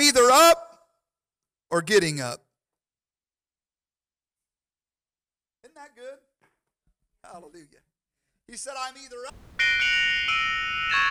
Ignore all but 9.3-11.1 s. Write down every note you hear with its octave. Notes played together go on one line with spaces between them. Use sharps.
F#6 A#6 C7 D7 D#7 G7
F#6 C#7 D7 F7 F#7
F7
E6 D7 D#7 F#7
C#6 G#6 A6 E7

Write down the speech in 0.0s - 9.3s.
either up or getting up. Isn't that good? Hallelujah. He said, I'm either